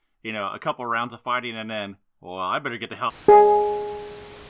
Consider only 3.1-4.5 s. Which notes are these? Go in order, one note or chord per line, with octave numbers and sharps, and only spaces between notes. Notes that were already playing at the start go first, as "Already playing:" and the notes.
G#4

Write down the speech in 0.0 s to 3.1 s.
you know a couple rounds of fighting, and then well, I better get the hell